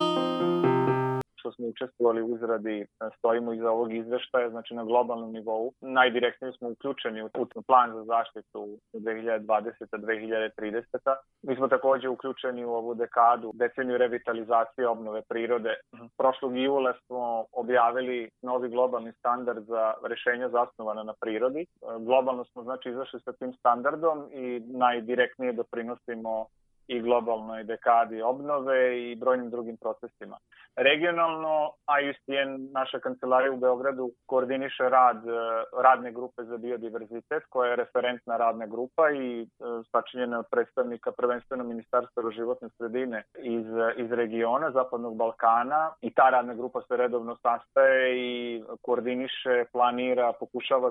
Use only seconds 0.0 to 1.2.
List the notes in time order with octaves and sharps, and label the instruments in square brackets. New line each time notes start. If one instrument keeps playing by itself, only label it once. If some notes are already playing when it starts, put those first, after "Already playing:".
Already playing: [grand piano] F3 [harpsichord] D#4
[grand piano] C4
F3
C3
C3